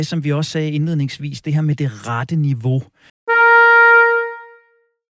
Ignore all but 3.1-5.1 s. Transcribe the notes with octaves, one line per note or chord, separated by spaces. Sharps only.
A#4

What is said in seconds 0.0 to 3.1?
som vi også sagde indledningsvis, det her med det rette niveau.